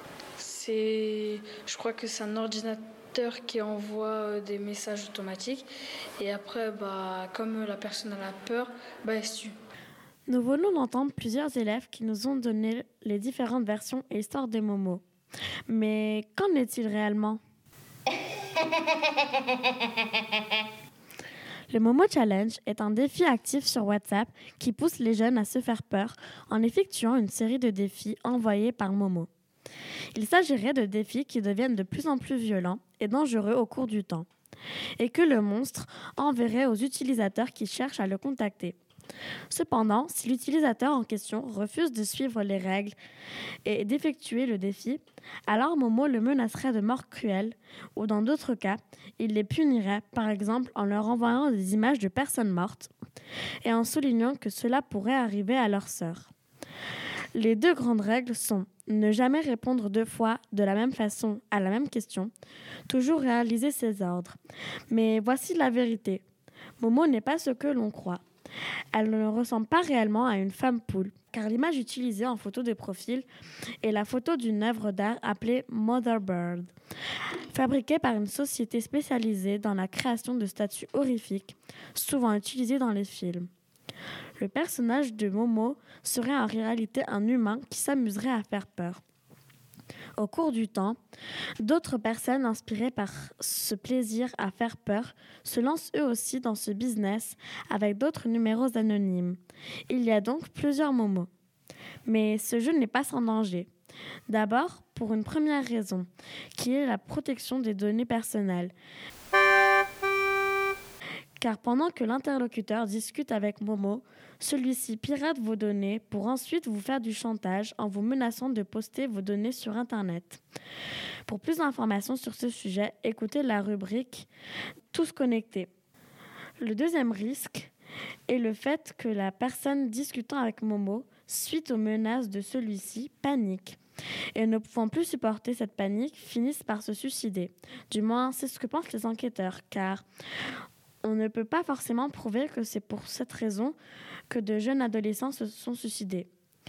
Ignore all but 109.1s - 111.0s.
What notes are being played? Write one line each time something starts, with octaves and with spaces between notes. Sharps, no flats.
G4 D5 G5 C6
G4 G5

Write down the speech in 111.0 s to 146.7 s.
Car pendant que l'interlocuteur discute avec Momo, celui-ci pirate vos données pour ensuite vous faire du chantage en vous menaçant de poster vos données sur Internet. Pour plus d'informations sur ce sujet, écoutez la rubrique Tous connectés. Le deuxième risque est le fait que la personne discutant avec Momo suite aux menaces de celui-ci, paniquent. Et ne pouvant plus supporter cette panique, finissent par se suicider. Du moins, c'est ce que pensent les enquêteurs, car on ne peut pas forcément prouver que c'est pour cette raison que de jeunes adolescents se sont suicidés.